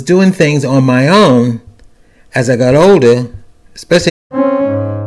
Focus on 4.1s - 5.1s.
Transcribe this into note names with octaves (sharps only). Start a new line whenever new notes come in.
C4 C#4
G#2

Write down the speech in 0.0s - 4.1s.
doing things on my own as I got older especially